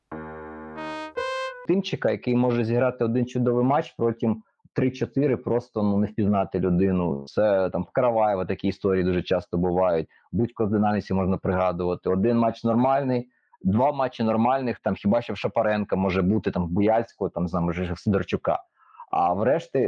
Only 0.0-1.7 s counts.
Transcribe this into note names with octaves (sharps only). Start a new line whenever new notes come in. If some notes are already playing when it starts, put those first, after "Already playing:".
D#2
D#4
B4 C5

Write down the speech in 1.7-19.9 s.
Тимчика, який може зіграти один чудовий матч, потім 3-4 просто ну не впізнати людину. Це там в Караваєва такі історії дуже часто бувають. Будь-ко динаміці можна пригадувати. Один матч нормальний, два матчі нормальних, там хіба що в Шапаренка може бути там в Буяльського, там знаю, може Сидорчука. А врешті